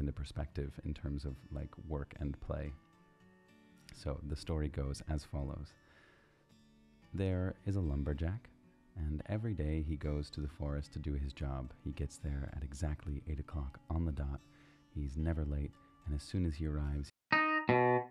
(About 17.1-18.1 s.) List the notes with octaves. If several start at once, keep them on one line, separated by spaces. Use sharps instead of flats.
D#4
B2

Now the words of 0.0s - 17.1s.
into perspective in terms of like work and play. So the story goes as follows. There is a lumberjack and every day he goes to the forest to do his job. He gets there at exactly 8 o'clock on the dot. He's never late, and as soon as he arrives,